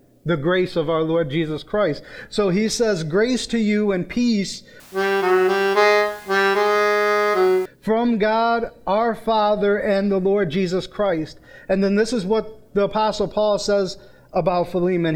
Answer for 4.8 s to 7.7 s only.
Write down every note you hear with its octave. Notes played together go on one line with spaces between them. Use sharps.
G3
F#3
G3
G#3
G3
G#3
F#3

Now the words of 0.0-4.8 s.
the grace of our Lord Jesus Christ. So he says, Grace to you and peace